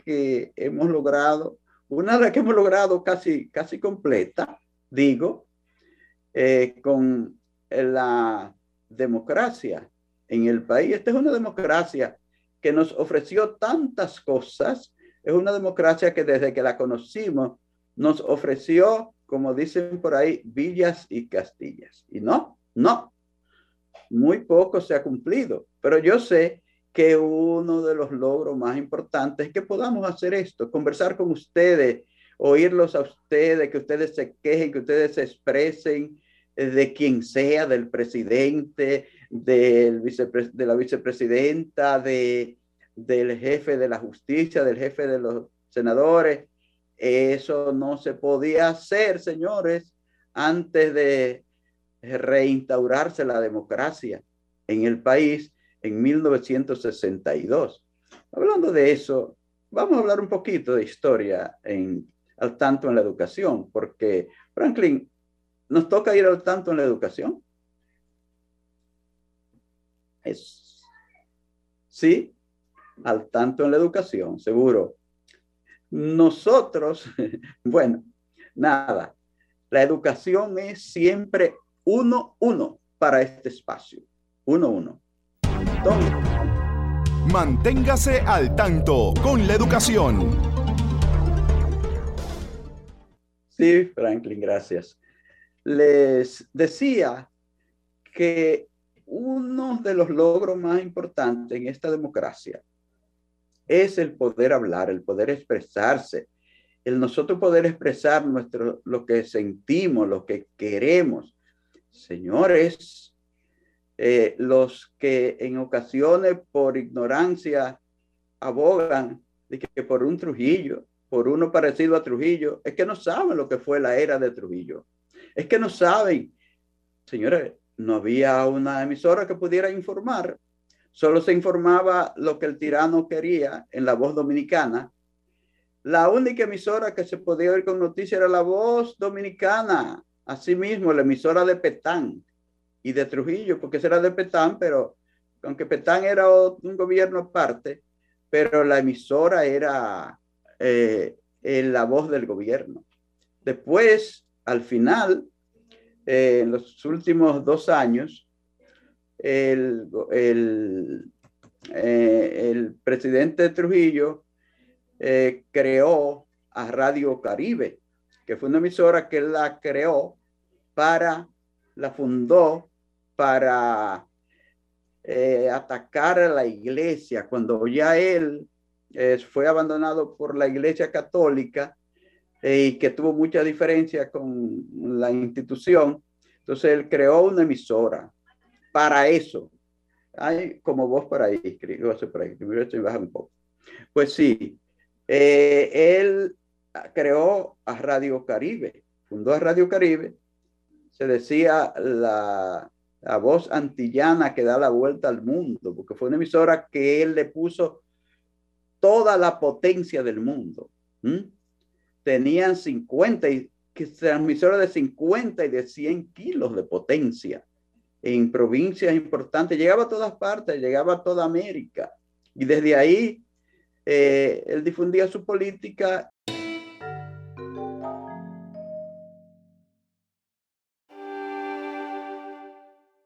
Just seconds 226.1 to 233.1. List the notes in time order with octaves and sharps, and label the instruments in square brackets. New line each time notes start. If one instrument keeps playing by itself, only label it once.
[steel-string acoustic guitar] E4
[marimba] G2 D3 A4 F#5 F6 A#6
C4 F#4 A#4
G#4 A4 D5 G5
E5 F5 G#5 A#5 D#6
F3 A3
D#5
[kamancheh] D4 G4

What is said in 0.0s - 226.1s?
que hemos logrado, una de las que hemos logrado casi, casi completa, digo, eh, con la democracia en el país. Esta es una democracia que nos ofreció tantas cosas, es una democracia que desde que la conocimos nos ofreció, como dicen por ahí, villas y castillas. Y no, no, muy poco se ha cumplido, pero yo sé que uno de los logros más importantes es que podamos hacer esto, conversar con ustedes, oírlos a ustedes, que ustedes se quejen, que ustedes se expresen eh, de quien sea, del presidente, del de la vicepresidenta, de, del jefe de la justicia, del jefe de los senadores. Eso no se podía hacer, señores, antes de reinstaurarse la democracia en el país en 1962. Hablando de eso, vamos a hablar un poquito de historia en, al tanto en la educación, porque Franklin, nos toca ir al tanto en la educación. Es, sí, al tanto en la educación, seguro. Nosotros, bueno, nada, la educación es siempre uno, uno para este espacio. Uno, uno. Manténgase al tanto con la educación. Sí, Franklin, gracias. Les decía que uno de los logros más importantes en esta democracia es el poder hablar, el poder expresarse, el nosotros poder expresar nuestro, lo que sentimos, lo que queremos. Señores, eh, los que en ocasiones por ignorancia abogan de que, por un Trujillo, por uno parecido a Trujillo, es que no saben lo que fue la era de Trujillo. Es que no saben. Señores, no había una emisora que pudiera informar Solo se informaba lo que el tirano quería en la voz dominicana. La única emisora que se podía oír con noticias era la voz dominicana. Asimismo, la emisora de Petán y de Trujillo, porque era de Petán, pero aunque Petán era un gobierno aparte, pero la emisora era eh, la voz del gobierno. Después, al final, eh, en los últimos dos años, el, eh, el presidente Trujillo eh, creó a Radio Caribe, que fue una emisora que la creó para, la fundó para atacar a la iglesia, cuando ya él fue abandonado por la iglesia católica, y que tuvo mucha diferencia con la institución. Entonces él creó una emisora para eso. Hay como voz para ahí, por ahí, baja un poco. Pues sí, eh, él creó a Radio Caribe, fundó a Radio Caribe, se decía la, la voz antillana que da la vuelta al mundo, porque fue una emisora que él le puso toda la potencia del mundo tenían 50 y transmisores de 50 y de 100 kilos de potencia en provincias importantes. Llegaba a todas partes, llegaba a toda América. Y desde ahí eh, él difundía su política